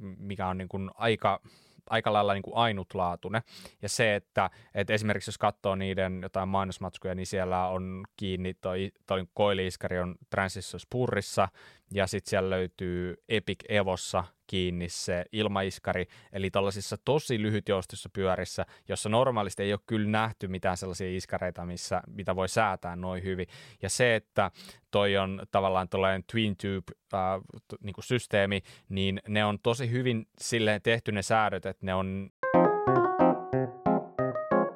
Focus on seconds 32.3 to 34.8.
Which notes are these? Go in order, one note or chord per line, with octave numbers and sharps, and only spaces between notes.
C5
F3 C4 D#4
G#4
C3 F#4
F4
F#4
F3 C4 D#4
C3
F3 G#3 C4 F4
C3 D#5
D#5
F3 G#3 C4 F4 C#5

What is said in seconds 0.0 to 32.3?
mikä on niin kuin aika, aika lailla niin kuin ainutlaatuinen. Ja se, että, että esimerkiksi jos katsoo niiden jotain mainosmatskuja, niin siellä on kiinni toi, toi koiliiskari on Transistor Spurrissa, ja sitten siellä löytyy Epic Evossa kiinni se ilmaiskari, eli tällaisissa tosi lyhytjoustoissa pyörissä, jossa normaalisti ei ole kyllä nähty mitään sellaisia iskareita, missä, mitä voi säätää noin hyvin. Ja se, että toi on tavallaan tällainen twin tube äh, niin kuin systeemi, niin ne on tosi hyvin silleen tehty ne säädöt, että ne, on,